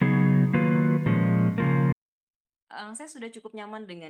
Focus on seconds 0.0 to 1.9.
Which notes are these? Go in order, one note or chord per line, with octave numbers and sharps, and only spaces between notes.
C#3 F#3 B3 D#4 G#4
D#3 F#3 A#3 F4 B4
A#2 F3 G#3 C#4
C#3 F3 A#3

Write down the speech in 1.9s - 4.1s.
Eee, "Saya sudah cukup nyaman dengan